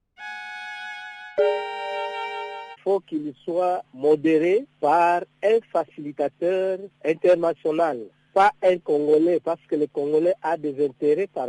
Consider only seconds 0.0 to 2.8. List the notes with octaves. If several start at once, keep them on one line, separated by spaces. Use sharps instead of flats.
F#5 G#5
G#4 A#4 D5 G5